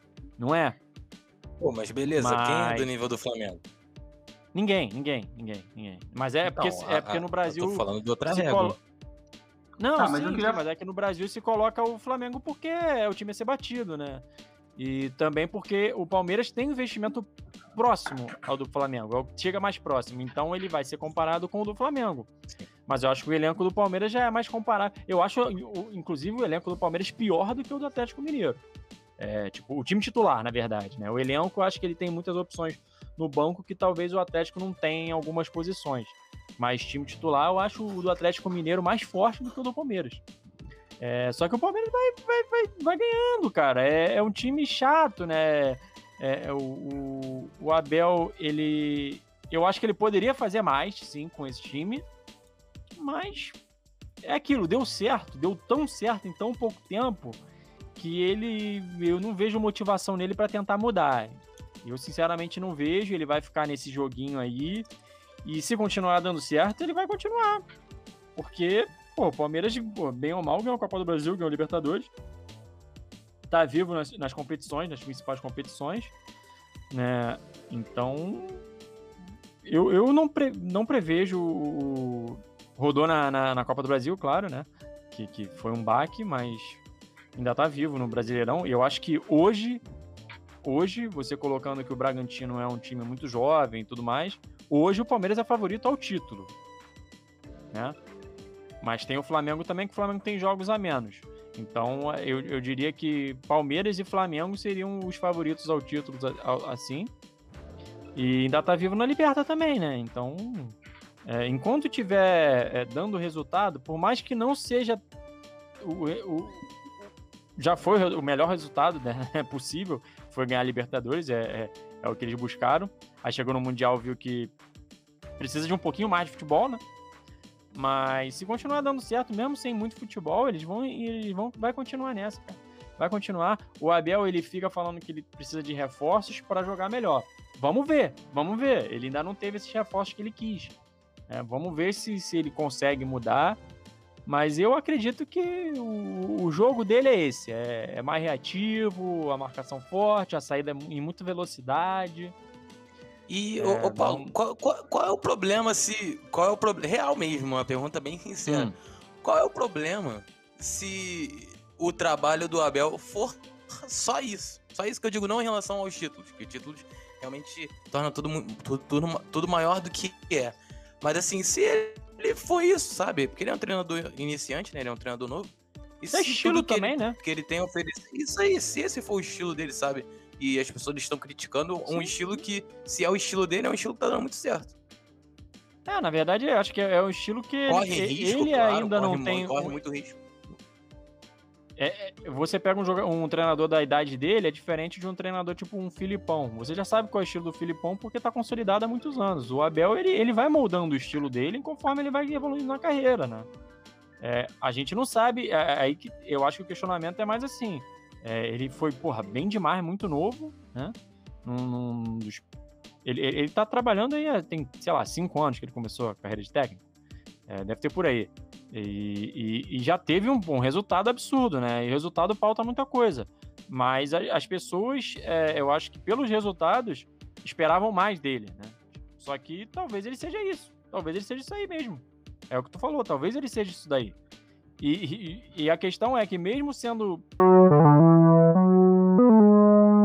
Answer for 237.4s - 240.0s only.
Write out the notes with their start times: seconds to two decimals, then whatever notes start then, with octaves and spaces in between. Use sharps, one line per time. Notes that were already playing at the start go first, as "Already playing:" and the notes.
Already playing: F#3
237.71 D3
237.80 E3
237.85 D3
238.00 E3
238.55 F#3
239.18 B3
239.29 A3
239.40 G#3